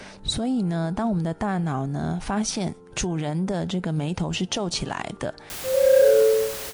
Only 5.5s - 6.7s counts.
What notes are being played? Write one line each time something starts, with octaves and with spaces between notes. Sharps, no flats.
C5
C#5
C5
C#5
A4